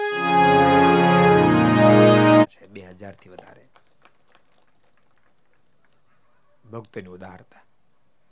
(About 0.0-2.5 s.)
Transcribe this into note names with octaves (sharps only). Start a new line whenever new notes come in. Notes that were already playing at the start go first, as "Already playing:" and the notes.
Already playing: G#4 G#5
F2 C#3 F3
A#2 G#3 D#4 D#5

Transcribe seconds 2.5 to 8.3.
છે, બે હજારથી વધારે. ભક્તોની ઉદારતા.